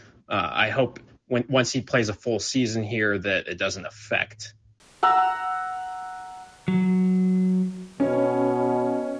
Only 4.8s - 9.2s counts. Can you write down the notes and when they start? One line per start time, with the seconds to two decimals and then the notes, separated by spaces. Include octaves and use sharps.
5.03 F#5 A#5 E6
6.68 F#3
8.00 B2 C#4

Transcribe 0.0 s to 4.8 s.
uh, I hope when once he plays a full season here that it doesn't affect